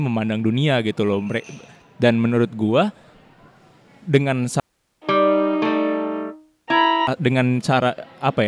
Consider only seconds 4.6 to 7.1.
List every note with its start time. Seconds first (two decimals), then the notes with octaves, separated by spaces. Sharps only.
5.09 G3 D#4
5.62 G3 A3
6.70 E4 A#5 B5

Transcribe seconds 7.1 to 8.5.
dengan cara apa